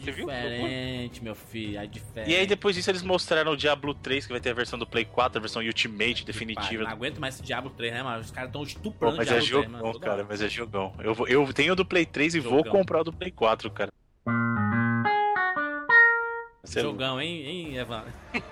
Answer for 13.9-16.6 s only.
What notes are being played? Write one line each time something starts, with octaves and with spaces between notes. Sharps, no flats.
A#2
G#2
A#2
G#4
F#4
D4
A#4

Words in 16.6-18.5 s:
É. Jogão, hein, hein, Evan?